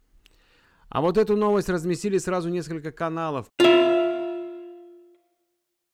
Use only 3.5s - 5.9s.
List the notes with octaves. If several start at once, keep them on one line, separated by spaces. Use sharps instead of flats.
F4 E5